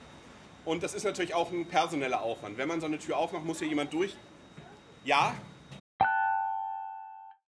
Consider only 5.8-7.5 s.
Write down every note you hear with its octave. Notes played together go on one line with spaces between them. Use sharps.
G5 A5 F#6